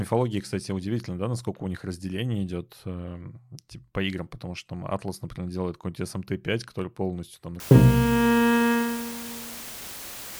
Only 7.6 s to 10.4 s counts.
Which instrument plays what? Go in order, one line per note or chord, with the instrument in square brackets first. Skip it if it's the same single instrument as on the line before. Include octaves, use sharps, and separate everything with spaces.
[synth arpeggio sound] B1 C3 [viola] A#3